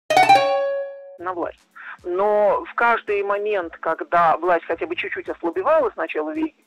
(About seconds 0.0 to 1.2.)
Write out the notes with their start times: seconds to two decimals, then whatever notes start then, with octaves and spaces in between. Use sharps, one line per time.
0.10 D#5
0.17 F#5
0.23 A5
0.29 G5
0.35 C#5